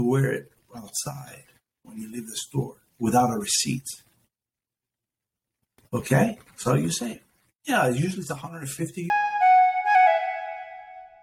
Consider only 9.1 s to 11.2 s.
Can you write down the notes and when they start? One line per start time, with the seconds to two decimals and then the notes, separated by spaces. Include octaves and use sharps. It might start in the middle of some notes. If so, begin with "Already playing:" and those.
Already playing: G#5
9.40 F#5
9.85 G#5
9.95 F#5
10.07 E5